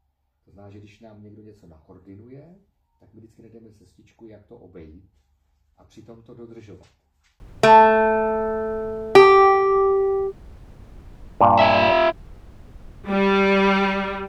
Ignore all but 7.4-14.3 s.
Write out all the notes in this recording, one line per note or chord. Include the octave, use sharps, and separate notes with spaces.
A3
G4
G2 A#2
F4 E5
G3